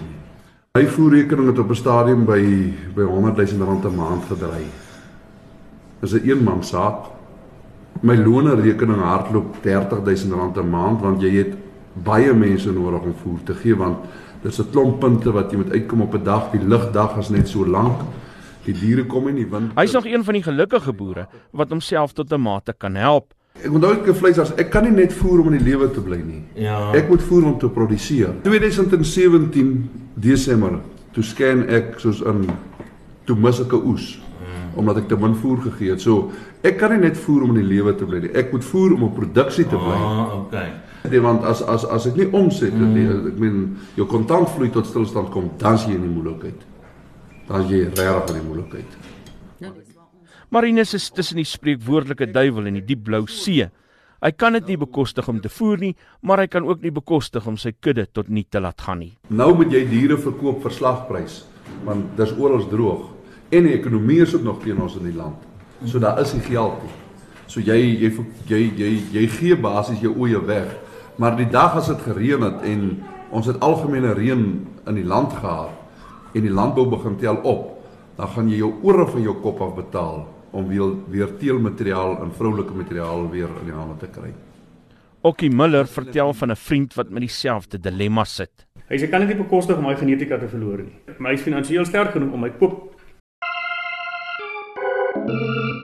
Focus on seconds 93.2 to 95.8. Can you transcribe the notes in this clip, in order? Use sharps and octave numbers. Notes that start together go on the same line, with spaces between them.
F5 C6 E6 F6
G#4 D6
G4 G#4 B4 C5 F#5
G#3 C#4 E4
C3 A3 A#3 D6 E6 F6